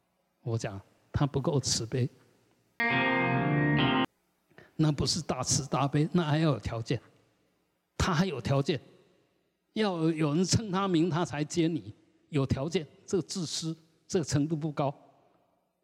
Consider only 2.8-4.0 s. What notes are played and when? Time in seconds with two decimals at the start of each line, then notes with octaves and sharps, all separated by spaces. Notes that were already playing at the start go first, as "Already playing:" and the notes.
Already playing: A#3
2.90 C3 F3
3.34 D2
3.79 C3 F3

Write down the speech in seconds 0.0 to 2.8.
我讲他不够慈悲，